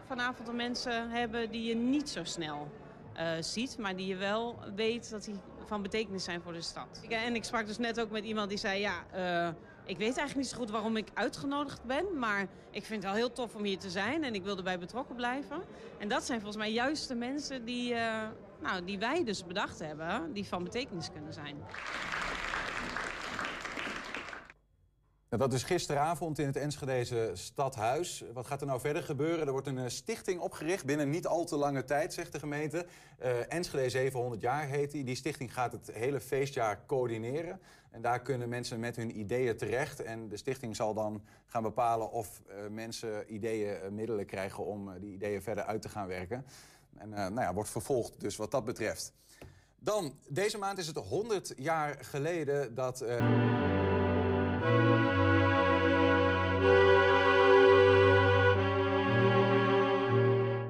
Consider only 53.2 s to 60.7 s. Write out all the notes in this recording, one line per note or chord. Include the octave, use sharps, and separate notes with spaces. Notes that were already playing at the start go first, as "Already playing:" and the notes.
Already playing: A#2 D3 G3 B3
F#2
A#2 C#4 E4 B4
G2
F#2
C#4 G4 B4
G2
G3 C#4 G4
A#2
A#2